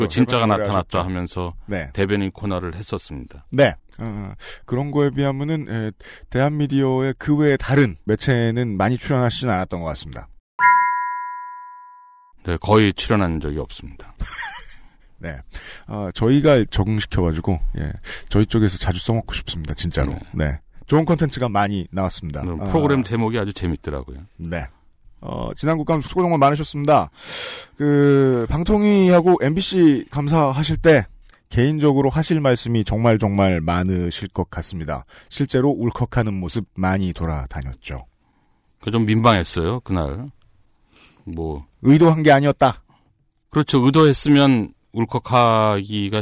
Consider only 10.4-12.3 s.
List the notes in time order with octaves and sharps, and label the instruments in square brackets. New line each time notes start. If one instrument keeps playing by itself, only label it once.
[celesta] B5 F6 G#6 A#6 C7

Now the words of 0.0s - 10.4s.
저 진짜가 나타났다 하셨죠. 하면서 네. 대변인 코너를 했었습니다. 네. 어, 그런 거에 비하면은 에, 대한 미디어의 그 외에 다른 매체에는 많이 출연하시진 않았던 것 같습니다.